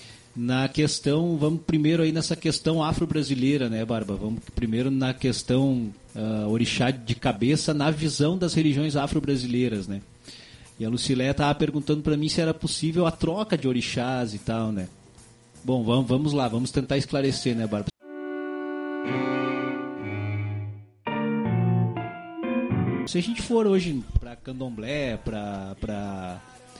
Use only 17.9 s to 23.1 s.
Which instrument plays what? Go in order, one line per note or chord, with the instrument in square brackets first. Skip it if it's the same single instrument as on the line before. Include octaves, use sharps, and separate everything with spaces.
[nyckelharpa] D4 F#4
[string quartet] C3
G#2
[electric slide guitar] D3 A3 A#4 D5 A#5
A#2 F3 F#4 A4 A5
E4 F5
A#3 B3 F4 C5
G2 B2 D3 F3 F#3
A3 B3 C4 E4 F4 G4